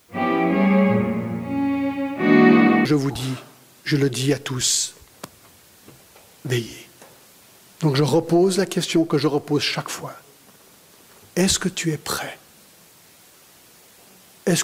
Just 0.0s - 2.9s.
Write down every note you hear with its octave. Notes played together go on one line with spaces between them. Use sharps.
F3 B3 C#4 E4 G4
G3 A3 G#4 C#5
F2 A#2
C#4
E3 G#3 A#3 D4 D#4 F#4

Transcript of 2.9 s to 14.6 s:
je vous dis, je le dis à tous veiller. Donc je repose la question que je repose chaque fois. Est-ce que tu es prêt? Est-ce